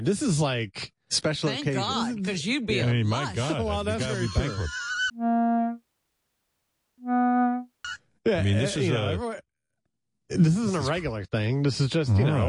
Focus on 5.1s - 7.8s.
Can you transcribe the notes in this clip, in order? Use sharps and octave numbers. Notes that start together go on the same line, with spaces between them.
A#3
B3